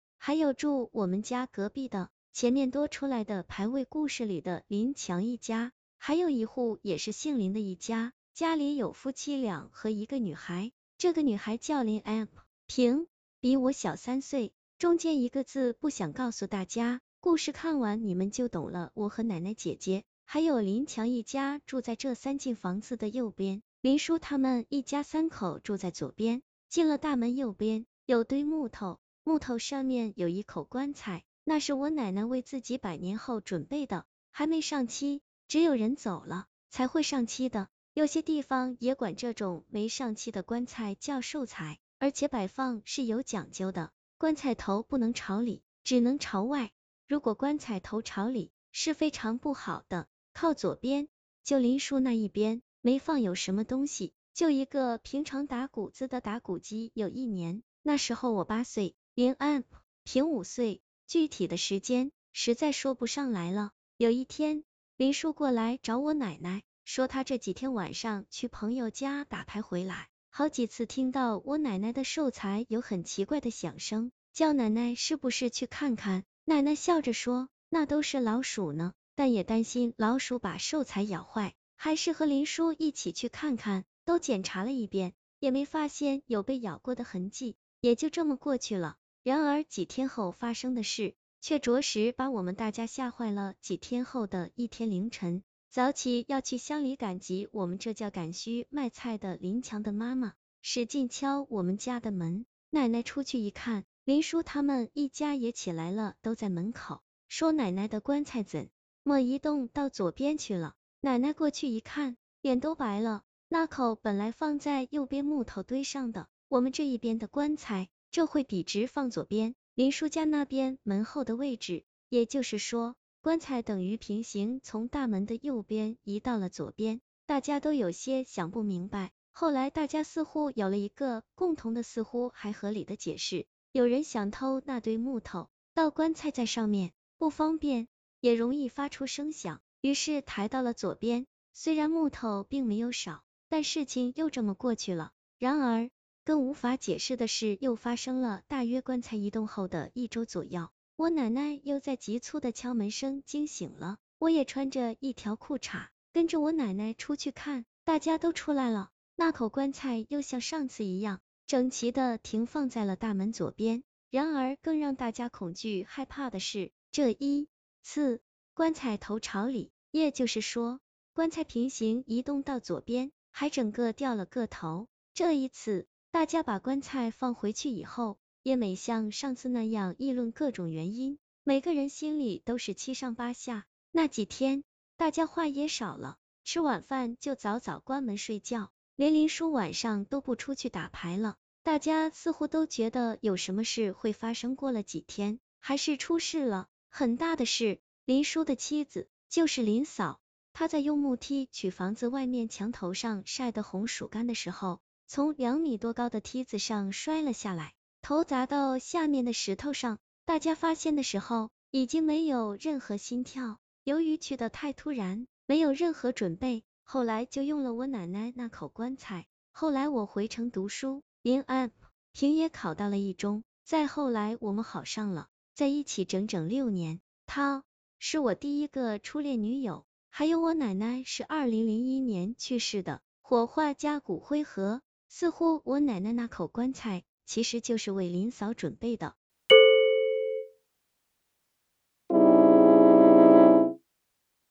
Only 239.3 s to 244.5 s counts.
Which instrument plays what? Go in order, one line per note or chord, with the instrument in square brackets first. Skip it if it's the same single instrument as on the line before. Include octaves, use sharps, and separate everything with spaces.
[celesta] A4 C5 C#7 F#7
[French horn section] C#3 G3 C4 D#4 E4 G#4